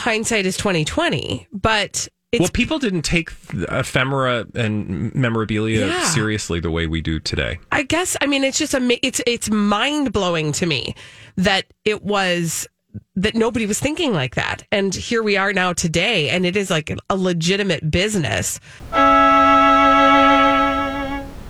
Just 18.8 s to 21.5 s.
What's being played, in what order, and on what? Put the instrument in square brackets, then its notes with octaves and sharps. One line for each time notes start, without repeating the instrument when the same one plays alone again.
[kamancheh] C#4 C#5 [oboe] E5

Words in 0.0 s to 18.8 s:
hindsight is twenty twenty, but it's well, people didn't take ephemera and memorabilia Yeah. seriously the way we do today. I guess I mean it's just a it's it's mind blowing to me that it was that nobody was thinking like that, and here we are now today, and it is like a legitimate business